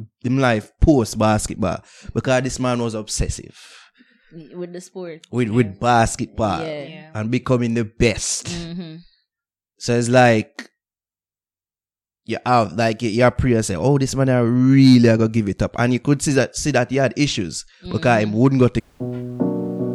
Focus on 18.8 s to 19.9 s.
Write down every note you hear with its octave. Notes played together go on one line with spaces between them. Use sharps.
B2
F#3 A#3 D4
B2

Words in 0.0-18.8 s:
Him life post basketball. Because this man was obsessive With the sport. with with basketball Yeah. Yeah. and becoming the best. Mm-hmm. So it's like you have like you- your prayer say, Oh, this man I really I gonna give it up. And you could see that see that he had issues because him wouldn't go to